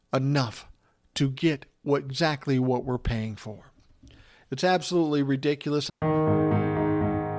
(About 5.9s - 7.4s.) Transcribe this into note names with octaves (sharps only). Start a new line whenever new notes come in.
D#3
G#2
G#2
G#2
G#2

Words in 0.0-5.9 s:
enough to get what, exactly what we're paying for? It's absolutely ridiculous.